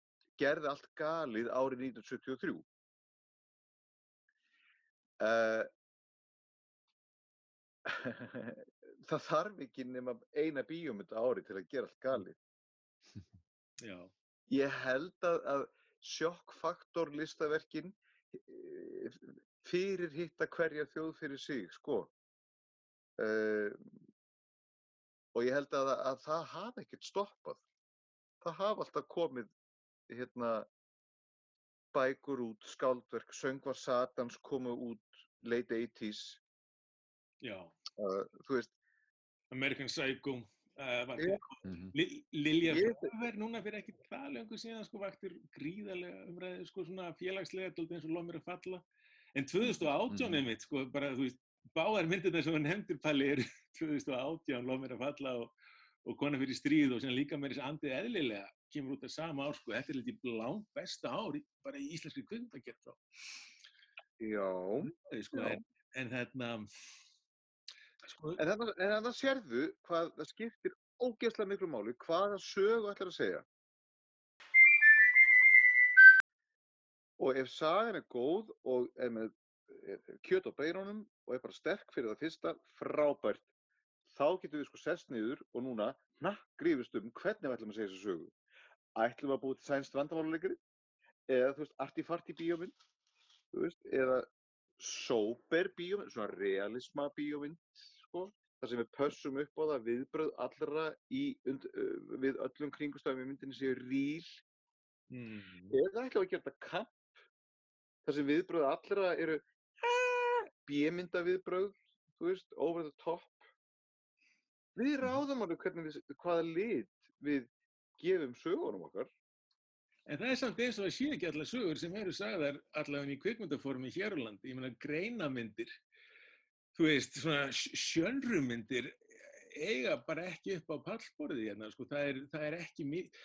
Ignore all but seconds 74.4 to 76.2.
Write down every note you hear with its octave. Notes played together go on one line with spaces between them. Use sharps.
C7
D7
A6
B6
C7
B6
C7
B6
G6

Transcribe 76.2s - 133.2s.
Og ef sagan er góð og er með kjöt á beinunum og er bara sterk fyrir það fyrsta, frábært, þá getum við sko sest niður og núna hnakkgrifist um hvernig við ætlum að segja þessu sögu. Ætlum við að búið til sænst vandamáluleikari eða þú veist artifarti bíómynd þú veist, eða sober bíómynd, svona realisma bíómynd, sko, þar sem við pössum upp á það viðbröð allra í, und, uh, við öllum kringustafum í myndinni séu ríl, Mm. eða ætlum við að gera þetta kamp, þar sem viðbröð allra eru bímynda viðbröð, þú veist, over the top. Við ráðum alveg hvernig við, hvaða lit við gefum sögunum okkar. En það er samt eins og að sé ekki allar sögur sem eru sagðar allavega í kvikmyndaformi hér á landi. Ég meina greinamyndir, þú veist, svona sjönrumyndir eiga bara ekki upp á pallborðið hérna. Sko, það, er, það er ekki, mi-